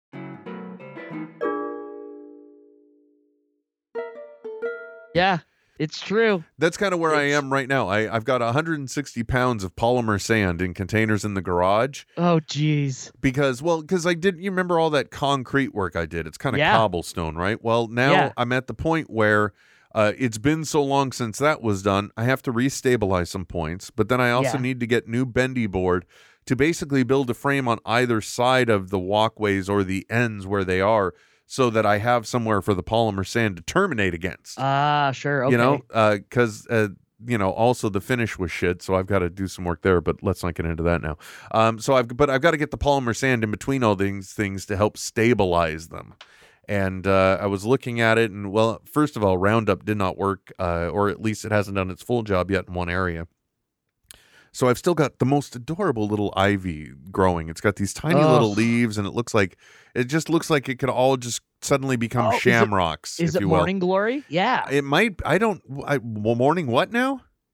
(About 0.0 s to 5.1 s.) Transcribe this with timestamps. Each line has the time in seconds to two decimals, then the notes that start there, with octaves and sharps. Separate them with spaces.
0.13 C#3 F#3 E4
0.34 G#2
0.46 B2 F#3 A3 F#4 A#4 B4
0.80 C#2 G3 C5
0.96 E4 F4 B4 C5 D5
1.10 E3 G3 A3 C#4 D#4
1.41 D4 F4 G#4 A#4 D5
3.95 A#4 E5
4.15 D5
4.44 A4
4.62 A#4 E5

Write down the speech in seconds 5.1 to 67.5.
Yeah. It's true. That's kind of where I am right now. I, I've got 160 pounds of polymer sand in containers in the garage Oh, jeez. because, well, because I didn't. You remember all that concrete work I did? It's kind of Yeah. cobblestone, right? Well, now Yeah. I'm at the point where uh, it's been so long since that was done. I have to restabilize some points, but then I also Yeah. need to get new bendy board to basically build a frame on either side of the walkways or the ends where they are, so that I have somewhere for the polymer sand to terminate against Ah, sure. Okay. you know because uh, you know also the finish was shit so i've got to do some work there but let's not get into that now um so i've but i've got to get the polymer sand in between all these things to help stabilize them and uh, I was looking at it, and well, first of all, Roundup did not work, uh, or at least it hasn't done its full job yet in one area. So I've still got the most adorable little ivy growing. It's got these tiny little leaves, and it looks like it just looks like it could all just suddenly become Oh, shamrocks. Is it you will. Morning Glory? Yeah. It might. I don't. I, well, morning. What now?